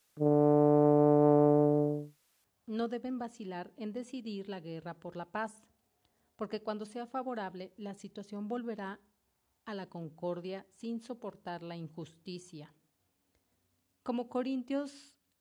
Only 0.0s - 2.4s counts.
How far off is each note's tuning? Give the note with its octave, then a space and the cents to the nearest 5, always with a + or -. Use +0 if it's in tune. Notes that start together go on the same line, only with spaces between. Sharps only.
D3 +10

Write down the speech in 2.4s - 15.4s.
No deben vacilar en decidir la guerra por la paz, porque cuando sea favorable, la situación volverá a la concordia sin soportar la injusticia. Como corintios